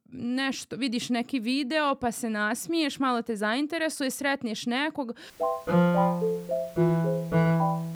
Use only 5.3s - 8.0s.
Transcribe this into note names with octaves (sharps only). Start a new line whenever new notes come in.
B4 E5 G5 C6
F3 B4
D5 G5 B5
A4
C5 E5
E3 F4
G#4 C5
E3 A4
D5 G5 B5